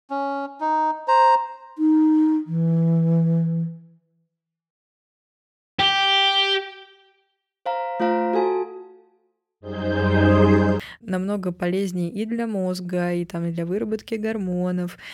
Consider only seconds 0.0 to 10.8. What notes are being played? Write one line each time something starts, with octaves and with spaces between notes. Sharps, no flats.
C#4
D#4
C5 A#5
D#4
E3
G4
C5 F5 A#5
A3 F4 C5 F5 A#5
F#4 A4 G#5 A5
F#2 G3 D#4 G#4 C5 G6